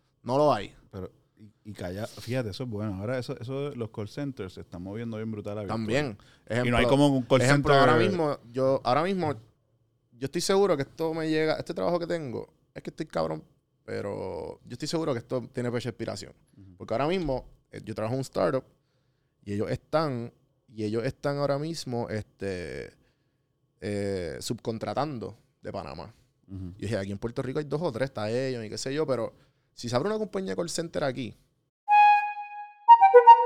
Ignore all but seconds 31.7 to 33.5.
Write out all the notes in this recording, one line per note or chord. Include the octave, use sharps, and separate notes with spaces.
G#5
A#5
G5
B4
A#5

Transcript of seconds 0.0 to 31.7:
no lo hay. Pero, y, y calla, fíjate, eso es bueno. Ahora eso, eso los call centers se están moviendo bien brutal a. También. Y no hay como un call ejemplo, center- ahora mismo, yo, ahora mismo, yo estoy seguro que esto me llega, este trabajo que tengo, es que estoy cabrón, pero yo estoy seguro que esto tiene fecha de expiración. Porque ahora mismo, eh, yo trabajo en un startup y ellos están, y ellos están ahora mismo, este, eh, subcontratando de Panamá. Ujú. Y dije, aquí en Puerto Rico hay dos o tres, está ellos y qué sé yo, pero si se abre una compañía call center aquí,